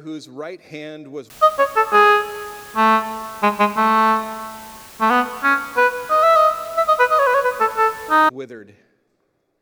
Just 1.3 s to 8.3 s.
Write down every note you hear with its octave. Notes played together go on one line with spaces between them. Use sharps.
D#5
C#5
A4
G#4
A3
G#3
G#3
A3
A3
B3
C#4
B4
D#5
E5
D#5
E5
D#5
B4
D#5
C#5
B4
C#5
B4
A4
A4
D#4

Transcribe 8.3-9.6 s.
withered.